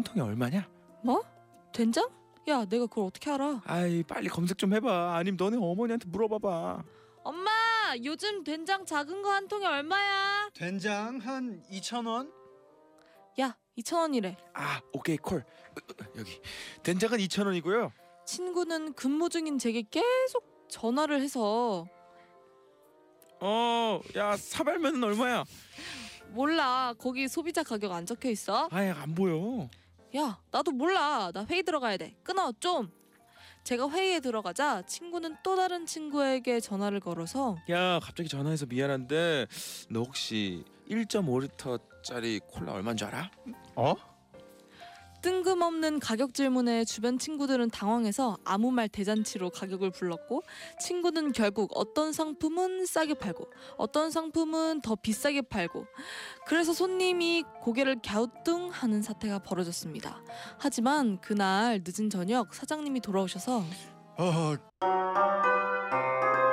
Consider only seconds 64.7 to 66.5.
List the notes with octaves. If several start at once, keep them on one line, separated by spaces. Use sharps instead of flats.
F#3
G3
B4
C3
G#4
C5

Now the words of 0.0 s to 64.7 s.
통에 얼마냐? 뭐? 된장? 야 내가 그걸 어떻게 알아? 아이 빨리 검색 좀 해봐. 아니면 너네 어머니한테 물어봐봐. 엄마 요즘 된장 작은 거한 통에 얼마야? 된장 한 2천 원? 야 2천 원이래. 아 오케이 콜 여기 된장은 2천 원이고요. 친구는 근무 중인 제게 계속 전화를 해서 어야 사발면은 얼마야? 몰라 거기 소비자 가격 안 적혀 있어? 아예 안 보여. 야 나도 몰라 나 회의 들어가야 돼 끊어 좀. 제가 회의에 들어가자 친구는 또 다른 친구에게 전화를 걸어서 야 갑자기 전화해서 미안한데 너 혹시 1.5리터짜리 콜라 얼마인 줄 알아? 어? 뜬금없는 가격 질문에 주변 친구들은 당황해서 아무 말 대잔치로 가격을 불렀고 친구는 결국 어떤 상품은 싸게 팔고 어떤 상품은 더 비싸게 팔고 그래서 손님이 고개를 갸우뚱 하는 사태가 벌어졌습니다. 하지만 그날 늦은 저녁 사장님이 돌아오셔서 어